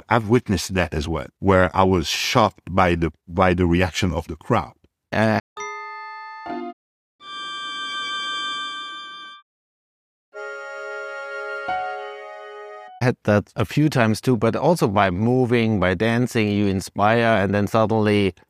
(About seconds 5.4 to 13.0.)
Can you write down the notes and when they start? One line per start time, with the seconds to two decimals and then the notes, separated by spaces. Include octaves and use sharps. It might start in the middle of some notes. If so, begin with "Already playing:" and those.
5.57 G#4 A5 B5 D#6 C7
6.46 B3 D4 E4 F4 F5
7.24 D6 G6
10.35 G#4 C#5 D#5 F6
11.68 F#5